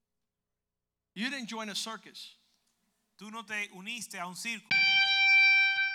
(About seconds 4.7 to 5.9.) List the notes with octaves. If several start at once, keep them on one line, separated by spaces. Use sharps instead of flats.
G5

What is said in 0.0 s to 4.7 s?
You didn't join a circus. Tú no te uniste a un circo.